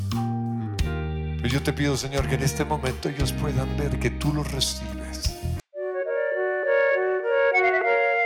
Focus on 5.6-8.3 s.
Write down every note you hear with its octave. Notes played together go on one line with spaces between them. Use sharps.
F#4 D5
C#5
A#4 C#5 D#5
D5
F#4
A#4 C#5
F#4
A#4 C#5
F#4 F#5
F5
E5
A#4 C#5 F5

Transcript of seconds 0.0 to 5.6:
Pero yo te pido, Señor, que en este momento ellos puedan ver que tú los recibes.